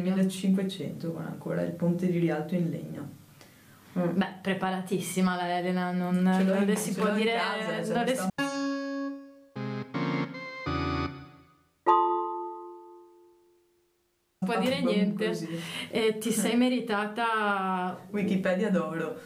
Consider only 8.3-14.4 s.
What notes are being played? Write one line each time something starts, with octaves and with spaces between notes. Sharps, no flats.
C#4 C#5
C3 G#3
D3 F3 A#3 C4 C#4
C5
E2 C#3 D4 F#4 D#6
F4 A4 A5 C6 D#6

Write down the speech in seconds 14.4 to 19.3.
può dire niente. E ti sei meritata Wikipedia d'oro.